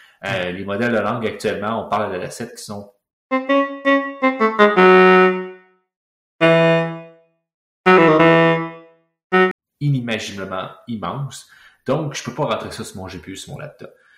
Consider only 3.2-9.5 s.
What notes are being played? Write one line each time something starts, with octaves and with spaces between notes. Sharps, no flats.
C4
C#4
C#4
C4
A3
G#3
F#3
E3
F#3
E3
D#3
E3
F#3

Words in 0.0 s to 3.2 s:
Euh, les modèles de langue actuellement, on parle de datasets qui sont